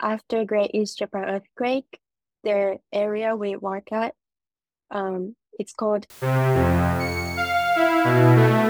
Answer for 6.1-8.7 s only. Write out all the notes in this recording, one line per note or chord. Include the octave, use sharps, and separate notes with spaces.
C3
F2
C#7
F5
E4
B2
A3